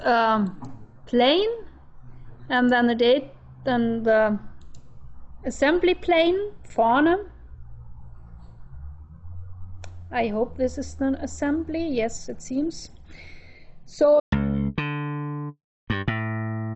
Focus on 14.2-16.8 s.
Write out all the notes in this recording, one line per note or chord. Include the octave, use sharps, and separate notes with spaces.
C#2
D3
G2
A2